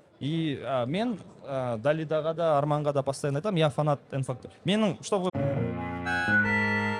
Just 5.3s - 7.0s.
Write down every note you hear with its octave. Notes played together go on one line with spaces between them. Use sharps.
G1 A2 C#3 C#5
F2 A#2 A#4
G#5
F#5 G#5 E6 G6
G#2 F#6
F1 A#4 A5 B6